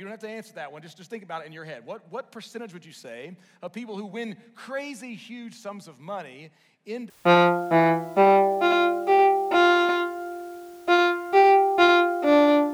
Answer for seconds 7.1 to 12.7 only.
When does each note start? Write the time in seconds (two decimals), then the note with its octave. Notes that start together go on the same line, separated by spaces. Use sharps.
7.26 F3
7.71 E3
8.17 G3
8.62 F4
9.08 G4
9.52 F4
10.88 F4
11.33 G4
11.79 F4
12.24 D4